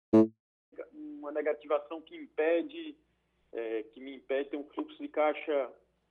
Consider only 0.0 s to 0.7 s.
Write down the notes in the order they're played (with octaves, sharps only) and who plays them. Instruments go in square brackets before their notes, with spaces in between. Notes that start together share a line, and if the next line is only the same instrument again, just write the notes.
[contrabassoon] A2